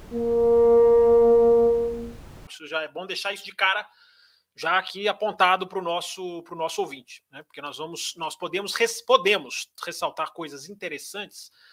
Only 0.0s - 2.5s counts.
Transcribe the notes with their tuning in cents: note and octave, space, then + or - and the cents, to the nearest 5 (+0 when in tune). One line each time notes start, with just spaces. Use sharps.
A#3 +5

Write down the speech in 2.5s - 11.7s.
Isso já é bom deixar isso de cara já aqui apontado para o nosso para o nosso ouvinte, né? Porque nós vamos nós podemos res, podemos ressaltar coisas interessantes,